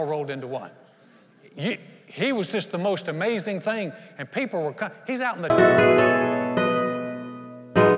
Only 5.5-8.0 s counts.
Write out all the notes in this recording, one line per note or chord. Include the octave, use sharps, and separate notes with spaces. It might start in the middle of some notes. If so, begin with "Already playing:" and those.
Already playing: B2 G#3 B3 E4
F#4 A4
G#4 B4
A4 C#5
B4 D#5
B2 G#3 B3 D#4